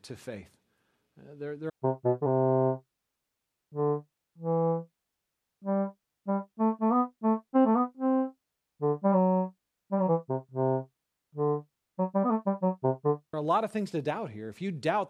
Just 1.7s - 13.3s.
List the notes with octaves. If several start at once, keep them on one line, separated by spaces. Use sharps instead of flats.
C3
B2
D3
C3
D3
E3
G3
G3
A3
A3
B3
A3
C4
A3
B3
C4
D3
G3
F#3
G3
F#3
E3
C3
C3
D3
F#3
G3
B3
A3
G3
F#3
C3
D3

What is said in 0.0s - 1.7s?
to faith. Uh, there, there